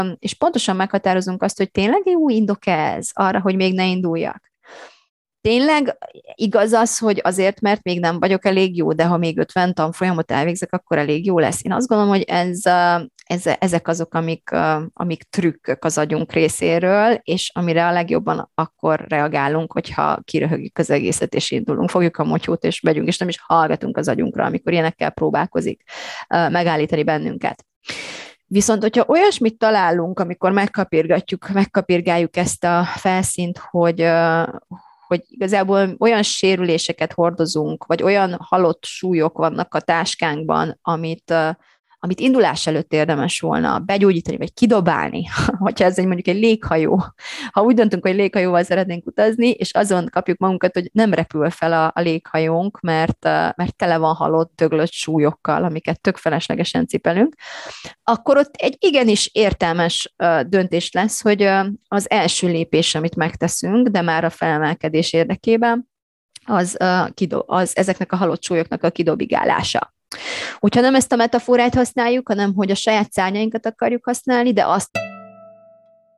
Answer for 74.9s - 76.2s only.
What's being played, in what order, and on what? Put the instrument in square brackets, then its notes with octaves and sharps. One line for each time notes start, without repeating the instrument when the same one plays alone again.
[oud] E5